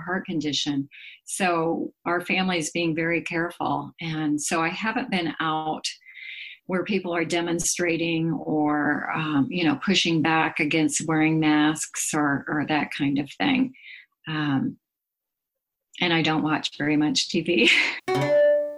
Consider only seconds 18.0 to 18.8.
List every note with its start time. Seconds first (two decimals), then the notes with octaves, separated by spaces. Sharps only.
18.08 F#4
18.15 C#3
18.21 D4